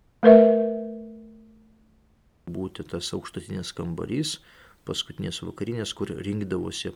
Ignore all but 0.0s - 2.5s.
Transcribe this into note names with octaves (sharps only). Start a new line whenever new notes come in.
A3 A#4 B4 E5